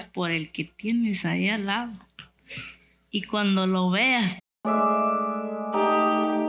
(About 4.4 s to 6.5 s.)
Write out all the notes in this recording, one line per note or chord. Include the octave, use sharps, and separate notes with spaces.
G#3 A3 D5 E5
D#4 G4 A5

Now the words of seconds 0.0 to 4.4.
por el que tienes ahí al lado. Y cuando lo veas,